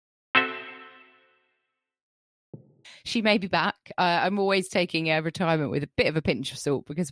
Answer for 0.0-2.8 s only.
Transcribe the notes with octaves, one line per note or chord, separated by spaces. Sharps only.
C4 F#4 A4 E5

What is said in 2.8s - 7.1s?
she may be back. Uh, I'm always taking a retirement with a bit of a pinch of salt because